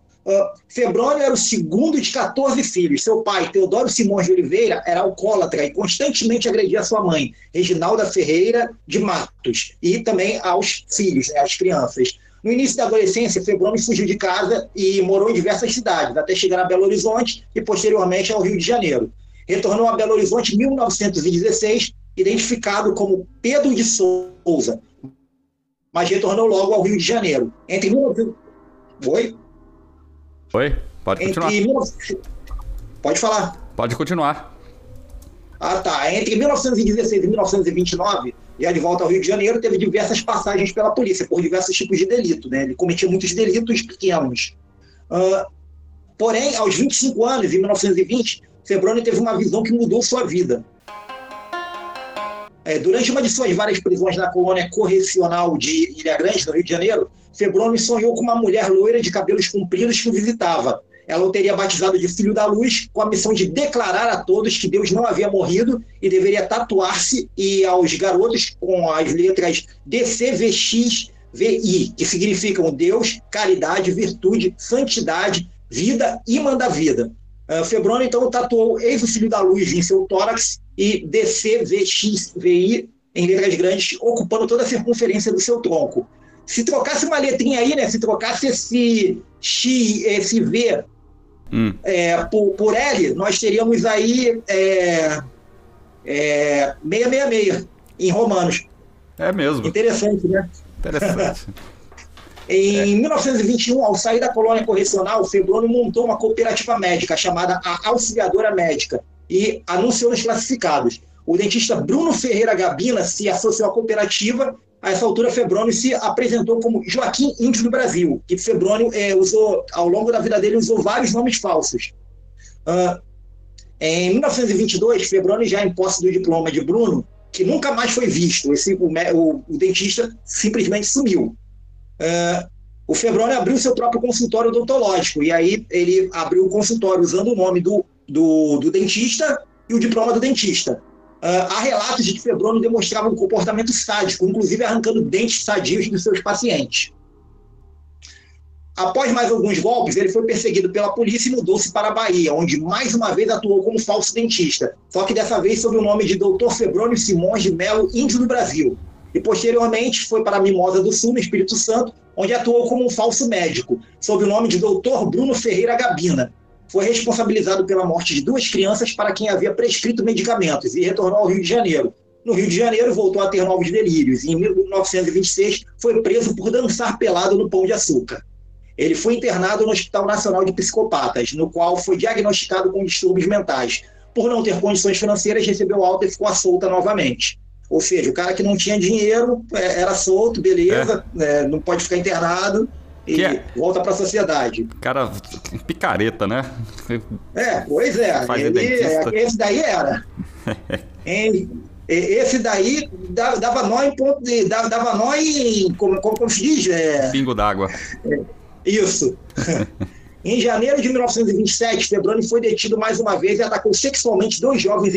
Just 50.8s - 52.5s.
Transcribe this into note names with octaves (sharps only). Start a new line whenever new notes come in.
G#3
C4
G#3
F4
G#3
C4
G#3